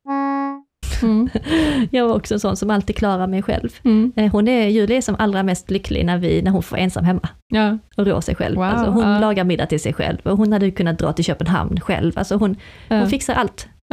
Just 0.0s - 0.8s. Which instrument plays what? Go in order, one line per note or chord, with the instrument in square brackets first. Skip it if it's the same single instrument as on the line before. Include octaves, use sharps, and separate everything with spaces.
[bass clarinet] C#4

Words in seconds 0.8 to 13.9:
Mm. Jag var också en sån som alltid klarar mig själv. Mm. Eh, Hon är, Julie är som allra mest lycklig när, vi, när hon får ensam hemma Ja. och rår sig själv. Wow, alltså hon ja. lagar middag till sig själv och hon hade kunnat dra till Köpenhamn själv. Alltså hon, Ja. hon fixar allt.